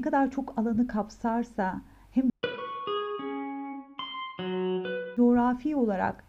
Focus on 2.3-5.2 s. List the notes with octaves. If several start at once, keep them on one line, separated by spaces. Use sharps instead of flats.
B4
C#6
G#4
C#4
C6
F#3
B4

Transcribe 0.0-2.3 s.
kadar çok alanı kapsarsa, hem